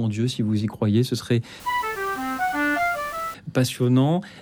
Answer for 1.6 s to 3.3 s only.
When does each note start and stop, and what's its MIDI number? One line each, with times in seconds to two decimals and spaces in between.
1.66 1.82 83
1.82 1.91 69
1.96 2.16 67
2.16 2.34 60
2.39 2.53 78
2.53 2.74 62
2.77 2.90 77
2.95 3.07 74
3.12 3.29 76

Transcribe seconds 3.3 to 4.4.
passionnant.